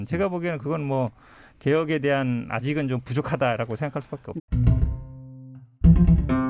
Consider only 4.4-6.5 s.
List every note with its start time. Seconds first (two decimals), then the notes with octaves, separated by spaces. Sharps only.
4.52 B2
4.67 C3
4.82 C3
5.84 E3
5.96 F3
6.07 E3
6.18 D3
6.29 C3